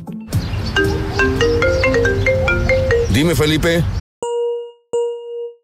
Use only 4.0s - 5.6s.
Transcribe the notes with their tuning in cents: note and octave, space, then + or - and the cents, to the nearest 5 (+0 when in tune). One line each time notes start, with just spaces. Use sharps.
A#4 +30
A#4 +25